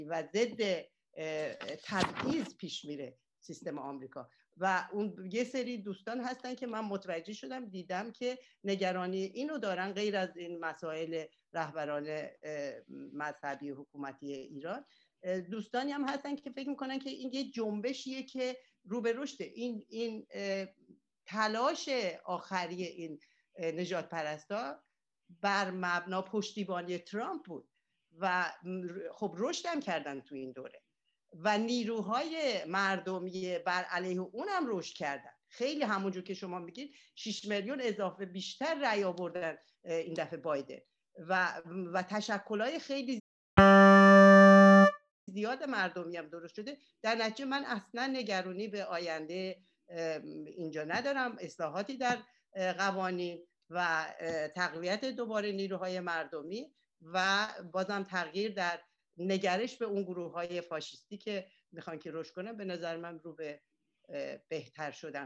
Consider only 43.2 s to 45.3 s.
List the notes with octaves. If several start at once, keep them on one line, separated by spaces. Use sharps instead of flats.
G3 D5